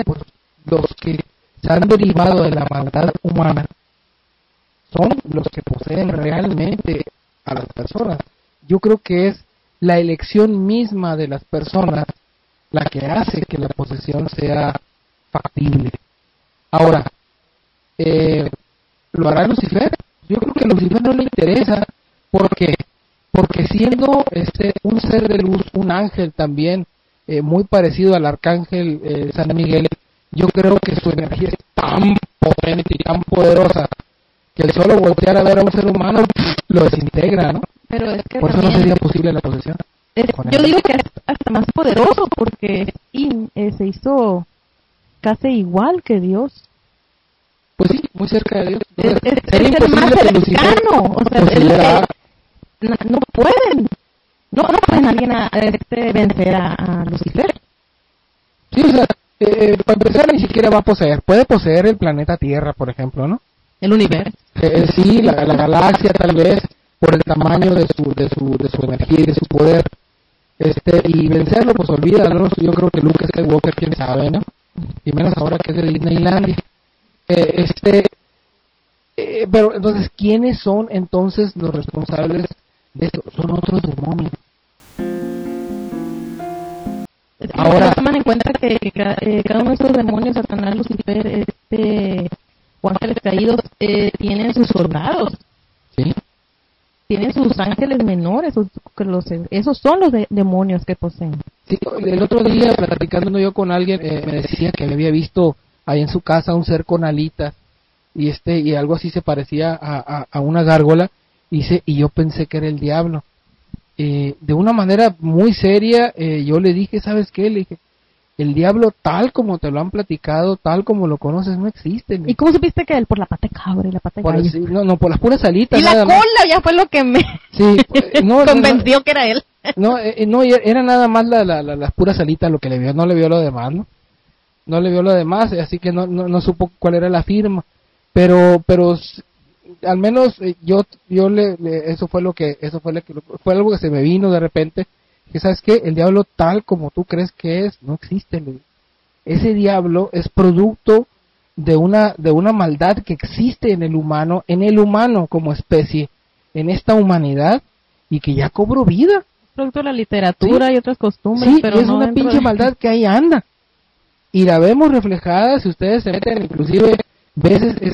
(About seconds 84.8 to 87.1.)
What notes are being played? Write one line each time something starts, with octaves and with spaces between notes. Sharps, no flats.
F3 G#3 C4
A#3 C#4
F3 A#3 C#4
G#3 C4
E3 A#3 C#4
F4
F3 G#3 C4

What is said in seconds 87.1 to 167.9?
Ahora, toman en cuenta que, eh, cada uno de estos demonios, Satanás, Lucifer, este, o ángeles caídos, eh, tienen sus soldados. Sí tienen sus ángeles menores, esos son los demonios que poseen. Sí, el otro día platicando yo con alguien eh, me decía que había visto ahí en su casa un ser con alitas y este y algo así se parecía a, a, una gárgola y, y yo pensé que era el diablo. Eh, de una manera muy seria eh, yo le dije, ¿sabes qué? Le dije, el diablo tal como te lo han platicado, tal como lo conoces, no existe. ¿Y cómo supiste que él? Por la pata de cabra y la pata de por no, no, por las puras alitas. Y la cola ya fue lo que me sí, no, convenció que era él. No, eh, eh, no, era nada más la, la, las puras alitas lo que le vio, no le vio lo demás, ¿no? No le vio lo demás, así que no, no, no supo cuál era la firma. Pero, pero al menos eh, yo, yo le, eso fue lo que, eso fue lo que, fue algo que se me vino de repente que sabes que el diablo tal como tú crees que es no existe ese diablo es producto de una de una maldad que existe en el humano en el humano como especie en esta humanidad y que ya cobró vida. Producto de la literatura y otras costumbres sí, pero es una pinche maldad que ahí anda y la vemos reflejada si ustedes se meten inclusive veces